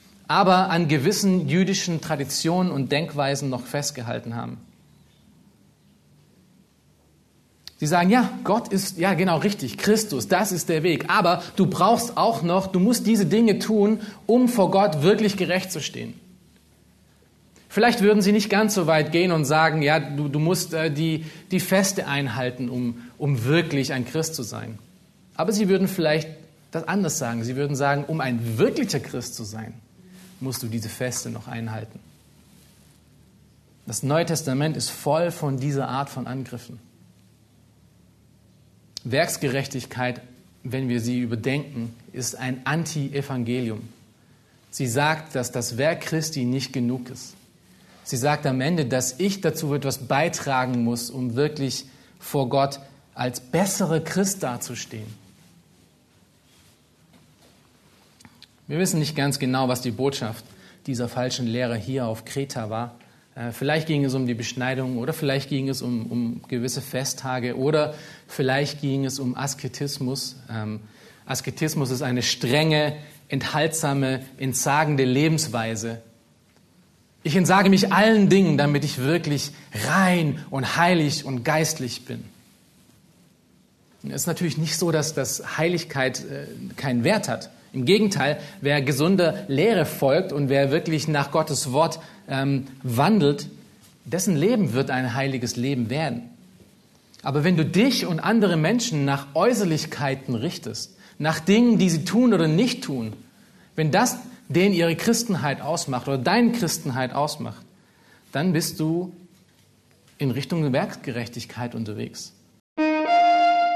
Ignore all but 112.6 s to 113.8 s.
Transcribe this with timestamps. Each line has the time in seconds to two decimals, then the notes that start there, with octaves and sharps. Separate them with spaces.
112.78 D#4
113.08 F5